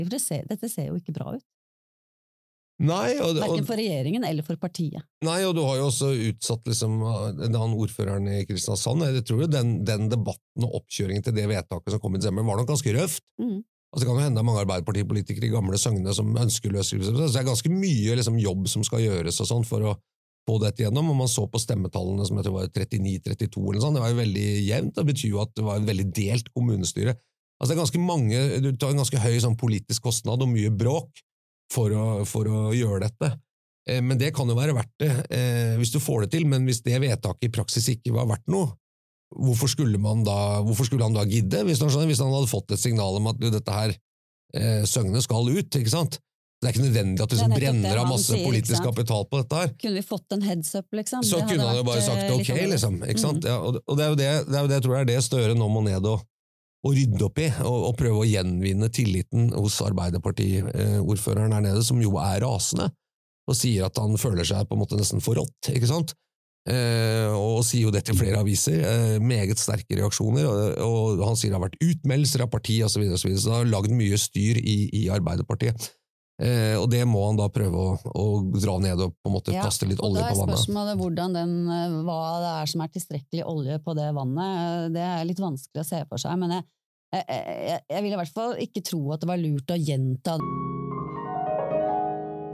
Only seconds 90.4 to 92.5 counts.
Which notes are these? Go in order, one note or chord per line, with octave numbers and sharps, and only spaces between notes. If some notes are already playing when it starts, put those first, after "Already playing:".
Already playing: C#2 C3 F3 G#3 C#6
C6
D#2 D#3 G#3 C#6
C6
A#5
F#5
F5
D#5
C#5
D#2 D#3 G#3 D#5
F#5
G#5